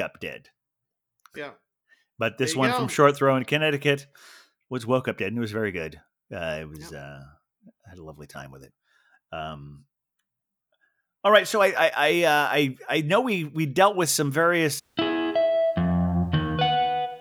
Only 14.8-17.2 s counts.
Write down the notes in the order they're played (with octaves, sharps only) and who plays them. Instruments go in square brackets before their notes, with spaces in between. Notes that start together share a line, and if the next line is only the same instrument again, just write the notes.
[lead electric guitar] E4 G#4
E5
F2
D#2 D#3
B4 F#5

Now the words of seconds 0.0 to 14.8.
Up Dead, Yeah. but this There one from. Short Throw in Connecticut was Woke Up Dead, and it was very good. Uh, it was uh, I had a lovely time with it. Um, all right, so I I I, uh, I I know we we dealt with some various